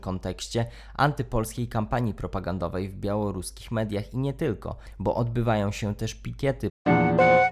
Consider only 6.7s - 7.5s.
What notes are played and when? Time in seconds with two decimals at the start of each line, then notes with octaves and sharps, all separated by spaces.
6.86 E2 A#2 F3 D4 F#5
7.19 C5 F#5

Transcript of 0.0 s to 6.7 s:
kontekście antypolskiej kampanii propagandowej w białoruskich mediach i nie tylko, bo odbywają się też pikiety